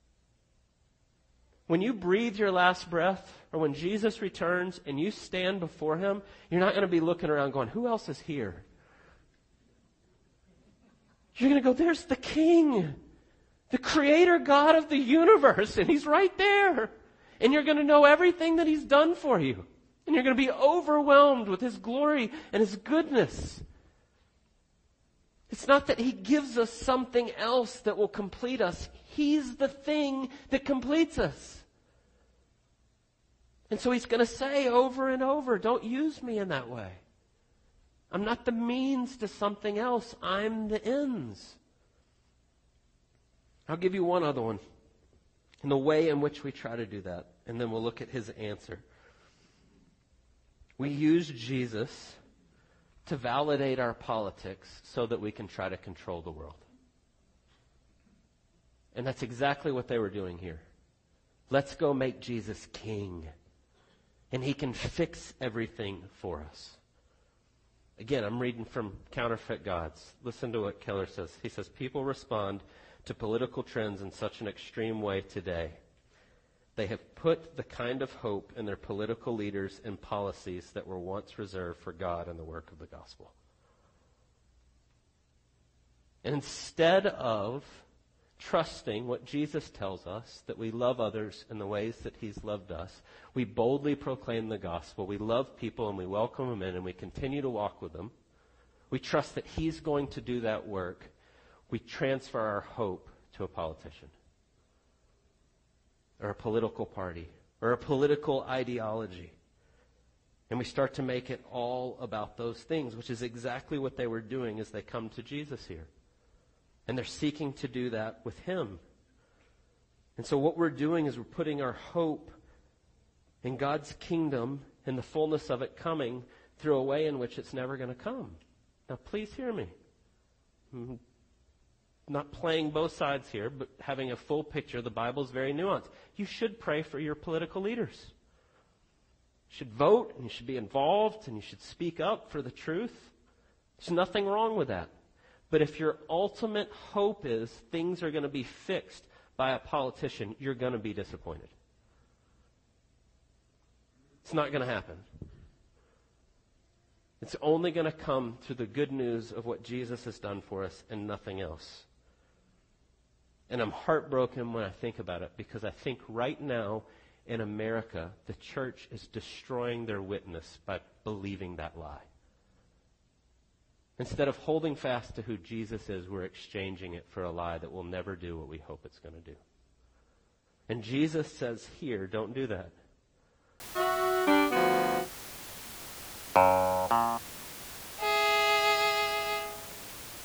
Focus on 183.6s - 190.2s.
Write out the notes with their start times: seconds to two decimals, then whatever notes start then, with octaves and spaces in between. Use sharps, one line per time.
183.76 F#4 E5
184.26 G3 D4
184.51 D2 F3 B3 F#4
186.36 F#2
186.91 A#2
188.00 G#4 E5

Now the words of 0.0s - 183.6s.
When you breathe your last breath, or when Jesus returns and you stand before Him, you're not going to be looking around going, who else is here? You're going to go, there's the King, the Creator God of the universe, and He's right there. And you're going to know everything that He's done for you. And you're going to be overwhelmed with His glory and His goodness. It's not that He gives us something else that will complete us. He's the thing that completes us. And so he's going to say over and over, don't use me in that way. I'm not the means to something else. I'm the ends. I'll give you one other one. In the way in which we try to do that. And then we'll look at his answer. We use Jesus to validate our politics so that we can try to control the world. And that's exactly what they were doing here. Let's go make Jesus king and he can fix everything for us. Again, I'm reading from Counterfeit Gods. Listen to what Keller says. He says, People respond to political trends in such an extreme way today. They have put the kind of hope in their political leaders and policies that were once reserved for God and the work of the gospel. instead of trusting what Jesus tells us, that we love others in the ways that He's loved us. We boldly proclaim the gospel. We love people and we welcome them in and we continue to walk with them. We trust that He's going to do that work. We transfer our hope to a politician or a political party or a political ideology. And we start to make it all about those things, which is exactly what they were doing as they come to Jesus here. And they're seeking to do that with Him. And so what we're doing is we're putting our hope in God's kingdom and the fullness of it coming through a way in which it's never going to come. Now, please hear me. I'm not playing both sides here, but having a full picture. The Bible is very nuanced. You should pray for your political leaders. You should vote and you should be involved and you should speak up for the truth. There's nothing wrong with that. But if your ultimate hope is things are going to be fixed by a politician, you're going to be disappointed. It's not going to happen. It's only going to come through the good news of what Jesus has done for us and nothing else. And I'm heartbroken when I think about it because I think right now in America, the church is destroying their witness by believing that lie. Instead of holding fast to who Jesus is, we're exchanging it for a lie that will never do what we hope it's going to do. And Jesus says here, don't do that.